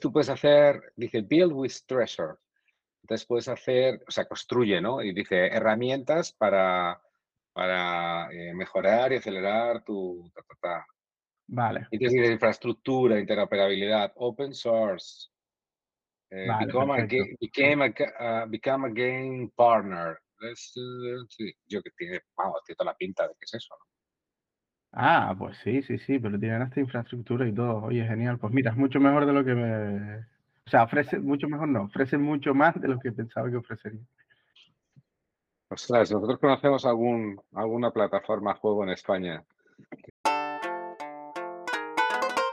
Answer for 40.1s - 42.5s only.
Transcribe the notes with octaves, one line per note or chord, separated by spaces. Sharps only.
D3 G4 A4
F3 A3
D3
F3 A3
B4
D#3 G#4 A#4
A4 B4
G#3 B3
C5
B4
A#4 C5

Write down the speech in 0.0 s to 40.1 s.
tú puedes hacer, dice build with treasure. Entonces puedes hacer, o sea, construye, ¿no? Y dice herramientas para, para eh, mejorar y acelerar tu... Vale. Y dice infraestructura, interoperabilidad, open source. Eh, become, a, become, a, game partner. yo que tiene, vamos, tiene toda la pinta de que es eso, ¿no? Ah, pues sí, sí, sí, pero tienen esta infraestructura y todo. Oye, genial. Pues mira, es mucho mejor de lo que me, o sea, ofrece mucho mejor, no, ofrece mucho más de lo que pensaba que ofrecería. Ostras, nosotros conocemos algún, alguna plataforma juego en España que